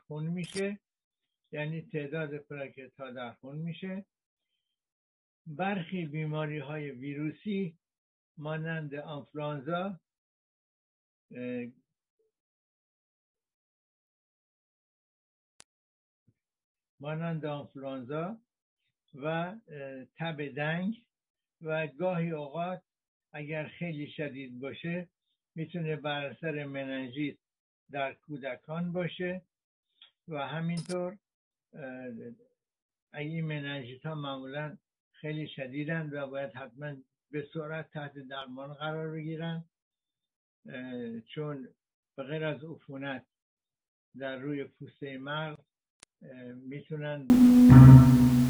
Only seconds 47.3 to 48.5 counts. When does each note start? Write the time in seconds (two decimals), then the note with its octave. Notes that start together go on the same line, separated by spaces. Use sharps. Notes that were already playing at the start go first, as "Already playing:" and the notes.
Already playing: B3
47.69 D2 C3